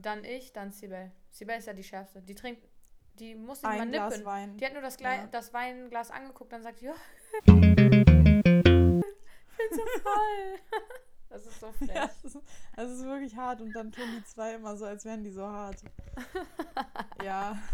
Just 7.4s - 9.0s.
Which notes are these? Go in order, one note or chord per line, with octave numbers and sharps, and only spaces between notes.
F2 G#3
G#3
C3 G#3
G#3
D#2 F3
G#3
F3
F2 F3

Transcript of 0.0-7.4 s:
Dann ich, dann Sibel. Sibel ist ja die schärfste. Die trinkt, die muss nicht mal Ein Glas nippen. Wein. Die hat nur das, Gle Ja. das Weinglas angeguckt, dann sagt, ja,